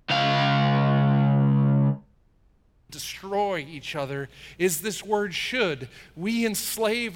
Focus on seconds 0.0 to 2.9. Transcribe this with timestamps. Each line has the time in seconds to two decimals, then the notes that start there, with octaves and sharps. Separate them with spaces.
0.10 C#2 F5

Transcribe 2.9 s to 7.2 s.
destroy each other is this word should. We enslave